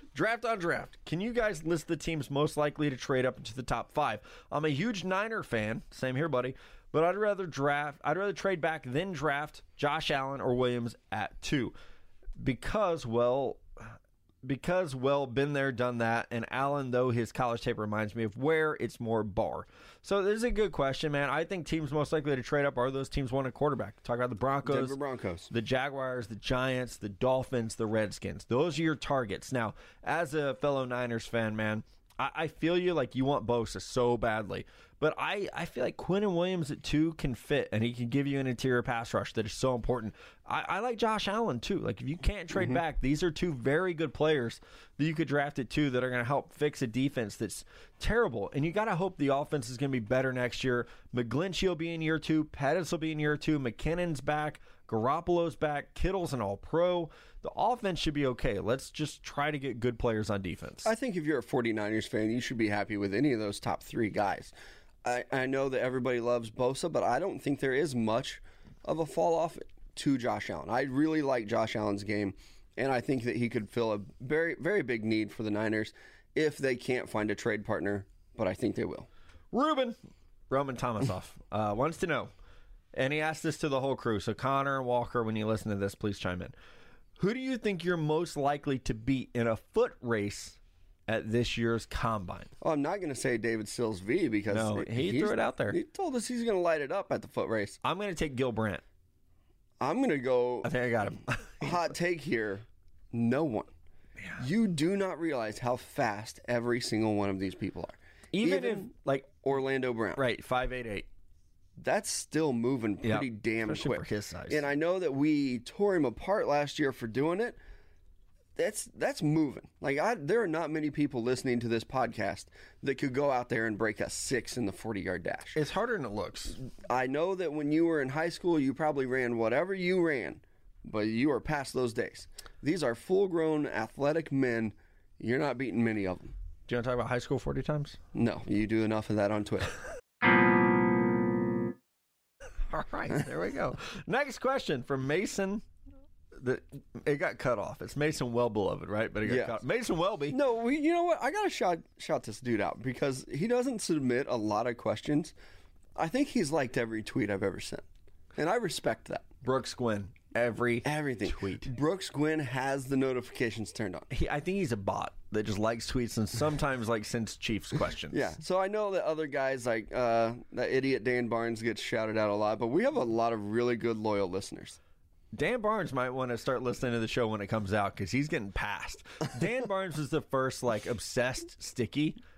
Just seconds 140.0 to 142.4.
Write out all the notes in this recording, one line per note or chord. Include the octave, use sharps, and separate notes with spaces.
C2 A#2 F3 A#3 B3